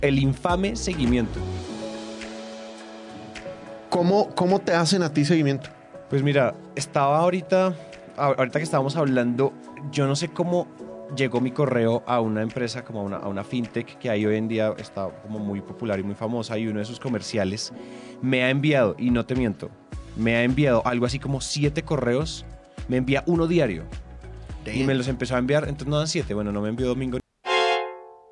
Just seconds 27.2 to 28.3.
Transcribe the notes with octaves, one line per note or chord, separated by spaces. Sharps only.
F#4 A4 C5 F5 G#5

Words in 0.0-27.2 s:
El infame seguimiento. ¿Cómo, ¿Cómo te hacen a ti seguimiento? Pues mira, estaba ahorita, ahorita que estábamos hablando, yo no sé cómo llegó mi correo a una empresa como a una, a una fintech que ahí hoy en día está como muy popular y muy famosa y uno de sus comerciales me ha enviado, y no te miento, me ha enviado algo así como siete correos, me envía uno diario. Y me los empezó a enviar, entonces no dan siete, bueno, no me envió domingo